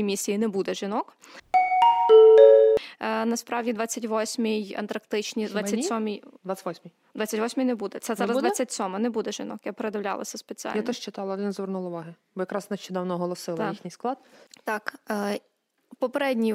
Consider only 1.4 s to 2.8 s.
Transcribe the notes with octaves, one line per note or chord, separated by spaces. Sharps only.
F#5
A#5
A4
C#5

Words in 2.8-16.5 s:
Насправді, 28-й антарктичній, 27-й. 28-й. 28-й не буде. Це зараз 27-ма, не буде жінок. Я передивлялася спеціально. Я теж читала, але не звернула уваги, бо якраз нещодавно оголосили так. їхній склад. Так. Попередні